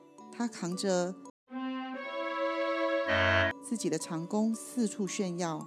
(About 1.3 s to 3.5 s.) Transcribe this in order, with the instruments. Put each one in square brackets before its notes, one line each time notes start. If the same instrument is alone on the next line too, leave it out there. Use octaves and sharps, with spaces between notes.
[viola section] C4
E4 C#5
[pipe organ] F#2 A3 D#5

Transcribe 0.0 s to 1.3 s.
他扛着